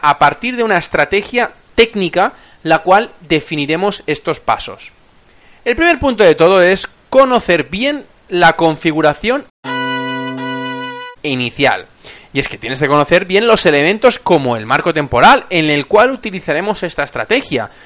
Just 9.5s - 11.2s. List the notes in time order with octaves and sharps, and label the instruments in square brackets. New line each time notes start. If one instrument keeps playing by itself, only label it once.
[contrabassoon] C3 [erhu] B4
[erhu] B4